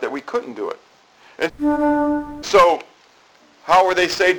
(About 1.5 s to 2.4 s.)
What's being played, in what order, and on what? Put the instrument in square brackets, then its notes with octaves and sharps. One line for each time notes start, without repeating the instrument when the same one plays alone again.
[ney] D4
D4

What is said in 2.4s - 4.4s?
so, how were they saved